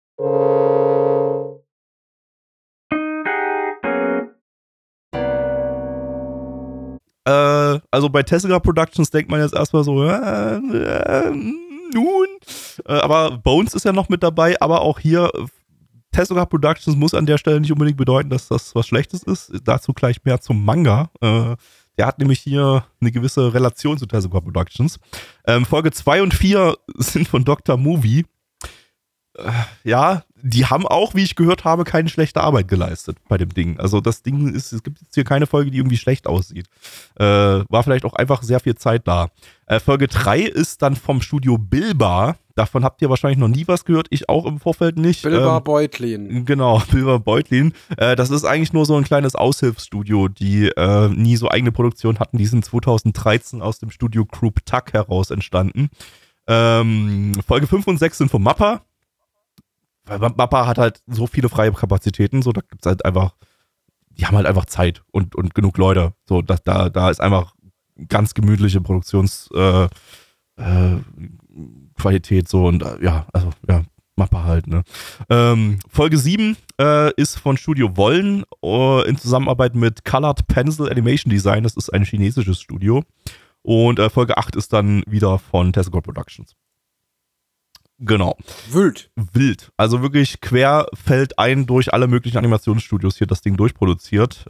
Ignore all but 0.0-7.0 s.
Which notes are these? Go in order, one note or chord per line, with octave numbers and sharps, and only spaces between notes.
C#3 A4 A#4 C5
D#4
D#4 G4 G#4 F#5
F#3 A#3 B3 C#4 G#4
C2 A#3 B3 D5 F#5